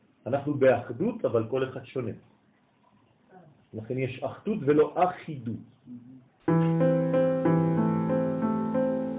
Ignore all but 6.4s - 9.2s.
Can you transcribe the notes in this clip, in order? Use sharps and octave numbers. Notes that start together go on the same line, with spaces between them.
E3
C4
C4
E3
A3
C4
A3
C4